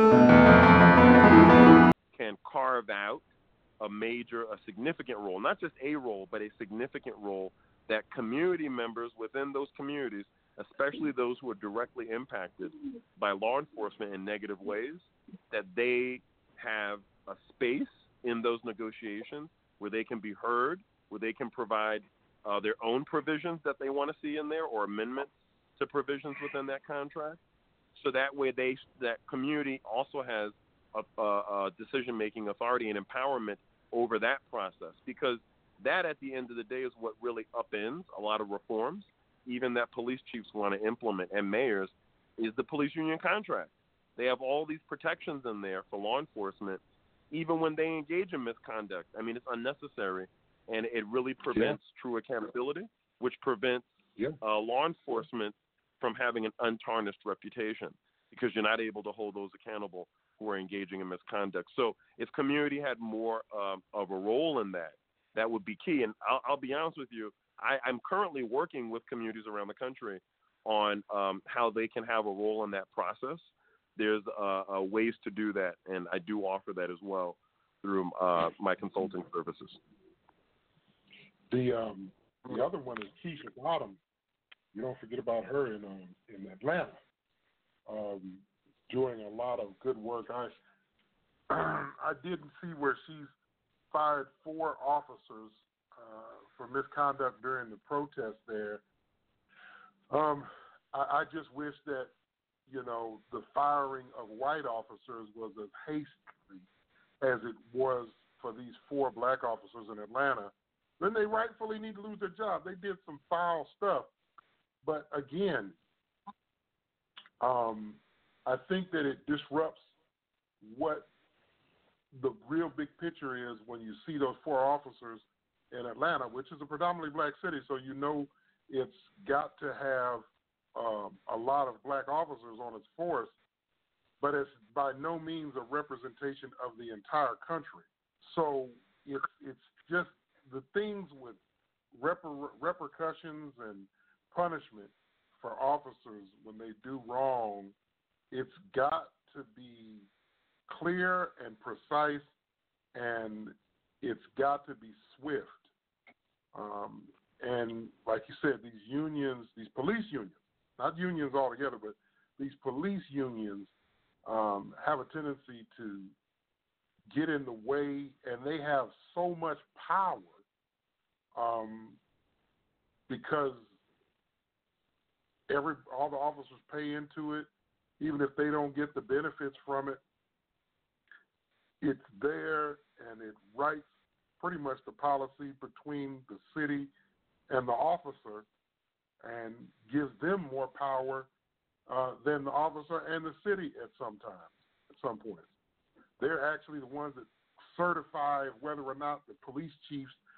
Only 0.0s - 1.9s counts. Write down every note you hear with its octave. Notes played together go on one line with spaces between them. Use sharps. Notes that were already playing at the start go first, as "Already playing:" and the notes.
Already playing: A3
B2
E2
F2
F2
F2
F2 B3
F2
G#3
E3
F2 B3
E3